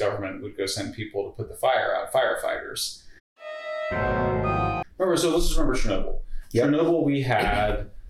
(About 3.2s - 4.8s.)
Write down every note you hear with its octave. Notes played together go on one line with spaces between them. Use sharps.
D#5 E5
G#1 D#2 B2 F#3 A3 C5
E3 F3 F#5 G5 D#6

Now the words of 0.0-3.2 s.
government would go send people to put the fire out, firefighters.